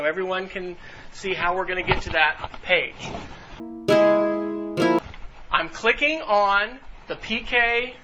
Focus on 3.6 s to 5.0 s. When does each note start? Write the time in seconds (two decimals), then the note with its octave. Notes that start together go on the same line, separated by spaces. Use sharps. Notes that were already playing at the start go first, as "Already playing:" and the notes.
Already playing: A#3 E4
3.88 G#3 E4 G#4
4.77 F3 A#3 E4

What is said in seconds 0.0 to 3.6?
everyone can see how we're going to get to that page.